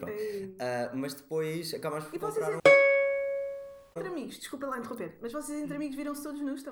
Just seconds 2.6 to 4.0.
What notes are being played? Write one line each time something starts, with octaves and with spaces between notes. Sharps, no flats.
C#5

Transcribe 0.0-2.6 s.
Ei. Ah, mas depois acabámos por E vocês um...